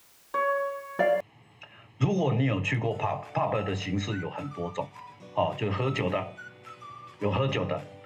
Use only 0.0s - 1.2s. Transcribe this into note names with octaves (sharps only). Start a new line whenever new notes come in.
C#5
D5 F5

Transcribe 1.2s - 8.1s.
如果你有去过 pub，pub 的形式有很多种。哦，就喝酒的，有喝酒的。